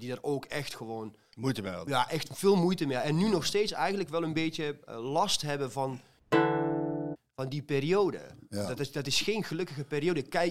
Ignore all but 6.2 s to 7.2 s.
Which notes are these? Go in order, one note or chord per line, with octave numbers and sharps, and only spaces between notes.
D3 E3 D4 E5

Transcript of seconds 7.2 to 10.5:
van die periode. Ja. Dat, is, dat is geen gelukkige periode.